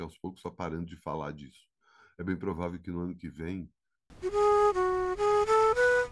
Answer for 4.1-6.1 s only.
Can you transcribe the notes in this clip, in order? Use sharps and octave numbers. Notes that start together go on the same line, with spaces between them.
F#4
G#4
F#4
G#4
A4
B4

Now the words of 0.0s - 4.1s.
aos poucos só parando de falar disso. É bem provável que no ano que vem,